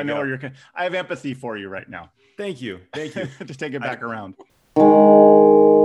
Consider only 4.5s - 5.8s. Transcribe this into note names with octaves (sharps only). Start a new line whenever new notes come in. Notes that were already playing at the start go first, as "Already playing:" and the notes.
D#3 G#3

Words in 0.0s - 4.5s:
I know go. where you're. I have empathy for you right now. Thank you. Thank you. Just take it back around.